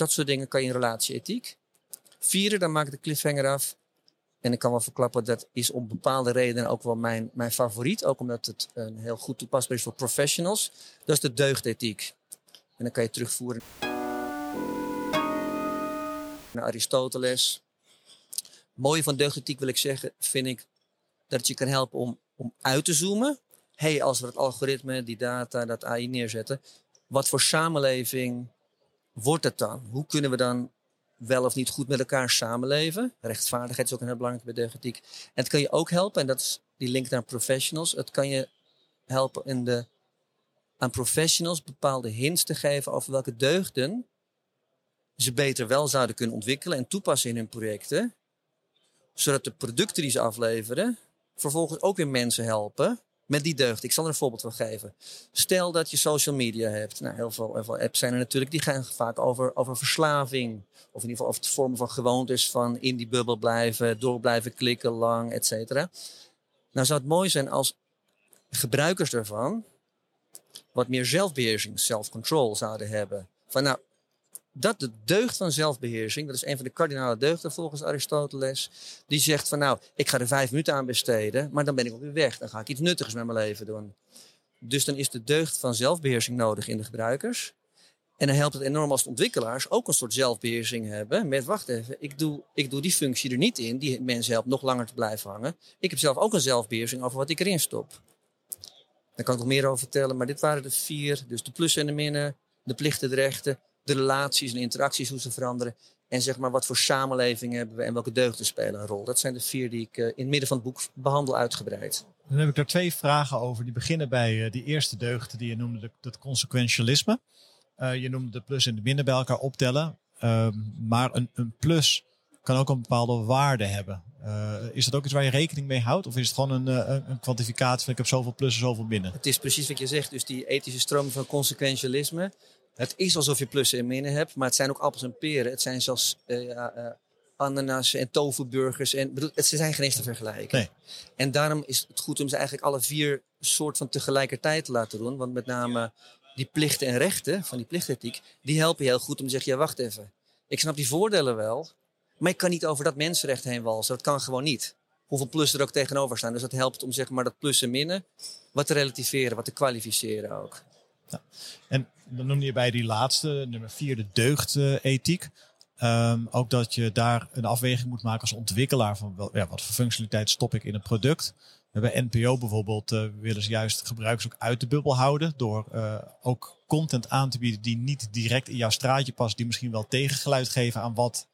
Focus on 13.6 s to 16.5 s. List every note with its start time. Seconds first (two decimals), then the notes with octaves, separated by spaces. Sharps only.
13.82 B2 D4 D5 F#5 G#5
14.53 F1 B4
15.13 D#4 C#5 D#5